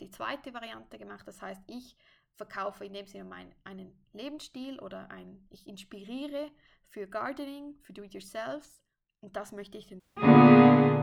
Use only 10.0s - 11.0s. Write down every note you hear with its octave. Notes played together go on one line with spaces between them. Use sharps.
A#2 D3 B3 G#4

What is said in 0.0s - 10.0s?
die zweite Variante gemacht. Das heißt, ich verkaufe in dem Sinne mein, einen Lebensstil oder ein, ich inspiriere für Gardening, für Do-it-yourselves. Und das möchte ich den